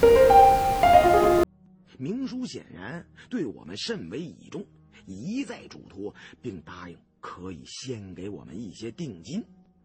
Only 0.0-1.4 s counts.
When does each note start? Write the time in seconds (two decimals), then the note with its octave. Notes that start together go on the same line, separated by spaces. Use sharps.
0.03 A#4
0.16 C5
0.30 G5
0.83 F5
0.93 D#5
1.04 F4
1.14 G#4
1.24 F4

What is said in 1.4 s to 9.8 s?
明叔显然对我们甚为倚重，一再嘱托，并答应可以先给我们一些定金。